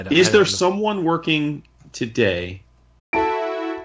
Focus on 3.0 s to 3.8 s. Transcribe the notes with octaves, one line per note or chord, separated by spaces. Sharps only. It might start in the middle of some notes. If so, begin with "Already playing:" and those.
E4 F#4 A4 E5 A5 D7